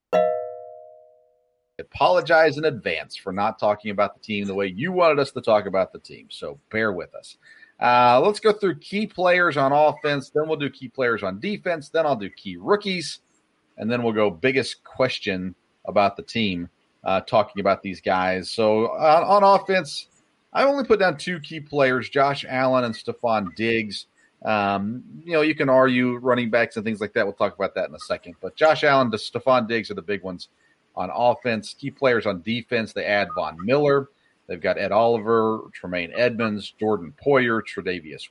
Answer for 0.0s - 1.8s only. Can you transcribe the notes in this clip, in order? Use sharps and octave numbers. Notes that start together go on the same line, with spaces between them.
B4 D#5 F5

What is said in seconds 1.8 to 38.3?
apologize in advance for not talking about the team the way you wanted us to talk about the team. So bear with us. Uh, let's go through key players on offense. Then we'll do key players on defense. Then I'll do key rookies. And then we'll go biggest question about the team, uh, talking about these guys. So uh, on offense, I only put down two key players, Josh Allen and Stefon Diggs. Um, you know, you can argue running backs and things like that. We'll talk about that in a second. But Josh Allen, to Stefon Diggs are the big ones on offense. Key players on defense, they add Von Miller. They've got Ed Oliver, Tremaine Edmunds, Jordan Poyer, Tre'Davious